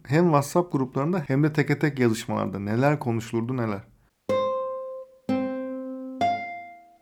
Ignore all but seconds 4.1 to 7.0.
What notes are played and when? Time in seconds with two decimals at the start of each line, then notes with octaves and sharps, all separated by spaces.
4.29 C5
5.29 C4
6.21 F5